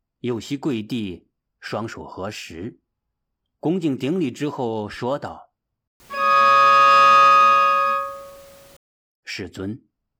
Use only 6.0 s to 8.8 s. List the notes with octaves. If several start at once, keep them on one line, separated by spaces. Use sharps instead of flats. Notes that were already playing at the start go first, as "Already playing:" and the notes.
C#5 D#6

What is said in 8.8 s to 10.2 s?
：“世尊，